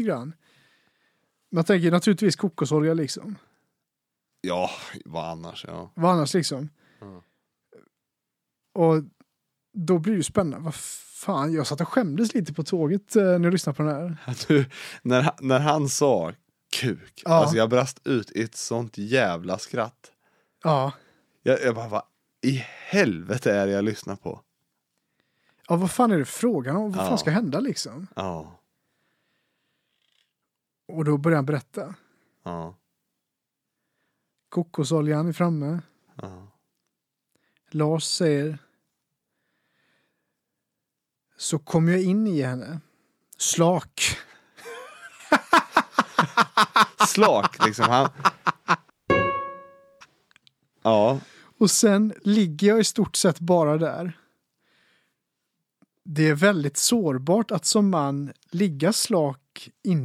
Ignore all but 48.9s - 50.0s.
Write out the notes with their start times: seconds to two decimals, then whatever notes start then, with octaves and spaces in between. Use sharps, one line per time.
49.10 C#5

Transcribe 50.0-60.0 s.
ja, Och sen ligger jag i stort sett bara där. Det är väldigt sårbart att som man ligga slak in